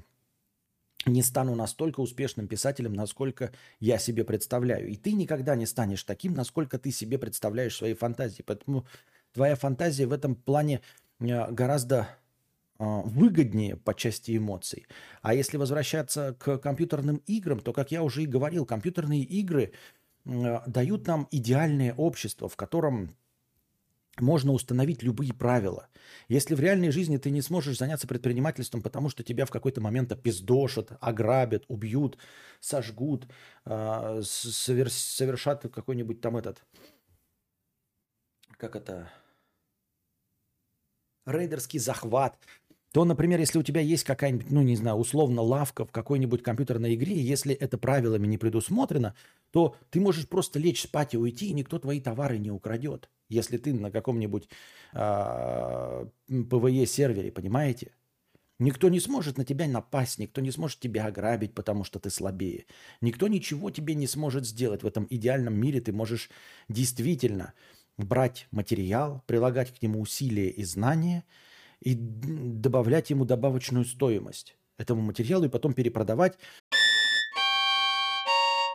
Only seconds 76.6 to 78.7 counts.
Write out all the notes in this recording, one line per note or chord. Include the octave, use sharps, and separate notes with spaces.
A6 A#6
G5 C#6
C#5 A#5